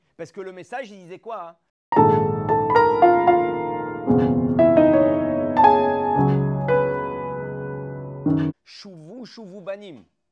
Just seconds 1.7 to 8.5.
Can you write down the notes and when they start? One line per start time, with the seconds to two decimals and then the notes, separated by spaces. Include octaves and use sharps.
1.92 A#5
1.96 A#1 G#2 D#3 G#3 A4 A5
2.49 A4 A5
2.70 B5
2.75 A#4 A#5
3.02 F4 F5
3.27 F4 F5
4.06 F#1 E2 B2 G#3 C4
4.59 E4 E5
4.77 D#4 D#5
4.93 C#5
5.57 A5
5.63 G#4 G#5
6.15 C#2 C#3 F#3
6.68 B4 B5
8.26 F#2 D#3